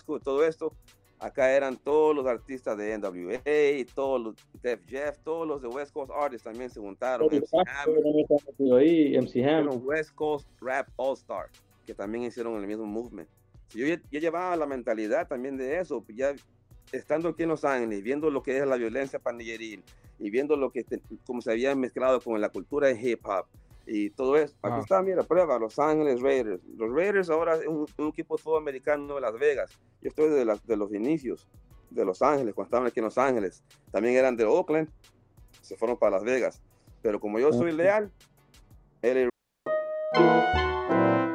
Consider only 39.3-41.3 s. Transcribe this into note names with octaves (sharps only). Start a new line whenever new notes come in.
D#5
E3 A#3 F4 A4 B4 F#5 C6
D#2 F#4 A5 C6
A#2 F#3 C4 E4 B4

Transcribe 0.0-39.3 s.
School, todo esto. Acá eran todos los artistas de NWA, todos los Def Jeff, todos los de West Coast Artists también se juntaron. MC Hammer, MC Hammer. West Coast Rap All Star, que también hicieron el mismo movement. Yo, yo llevaba la mentalidad también de eso, ya estando aquí en Los Ángeles, viendo lo que es la violencia pandilleril y viendo lo que, como se había mezclado con la cultura de hip hop y todo eso. Aquí ah. está, mira, prueba, Los Ángeles Raiders. Los Raiders ahora es un, equipo sudamericano de Las Vegas. Yo estoy de, de los inicios de Los Ángeles, cuando estaban aquí en Los Ángeles. También eran de Oakland, se fueron para Las Vegas. Pero como yo soy leal, LA